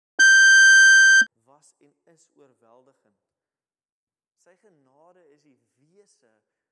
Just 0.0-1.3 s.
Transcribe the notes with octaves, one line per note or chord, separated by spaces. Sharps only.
G6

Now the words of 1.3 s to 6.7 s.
was en is oorweldigend. Sy genade is die wese